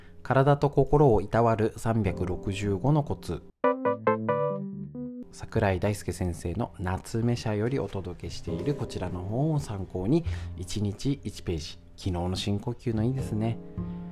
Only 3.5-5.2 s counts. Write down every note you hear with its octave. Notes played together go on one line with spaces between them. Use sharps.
C4 B4 D5
A2 B4 D5
A2 A4 C5
D3 B4 D5
G3
D2
B3